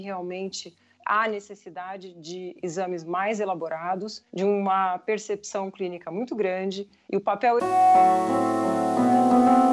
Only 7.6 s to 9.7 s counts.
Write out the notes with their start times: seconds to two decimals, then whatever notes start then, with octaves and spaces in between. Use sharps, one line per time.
7.61 A2 F#4
7.94 F#3 A3 E4
8.28 A2 C4
8.62 F#3 A3
8.96 B2 B3
9.13 C4
9.30 A3 B3
9.47 C4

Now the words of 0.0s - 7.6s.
realmente há necessidade de exames mais elaborados, de uma percepção clínica muito grande, e o papel